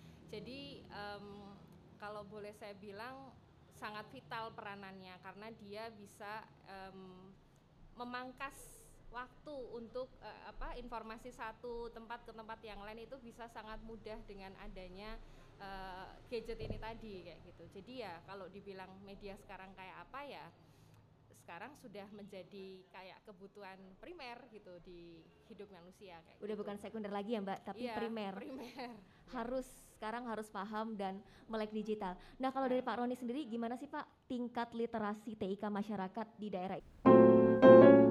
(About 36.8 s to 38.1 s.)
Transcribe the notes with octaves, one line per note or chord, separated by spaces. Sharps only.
A#2 F#3 A3 C4 C5
A#2 F#3 A3 C4 C5
C#4 C#5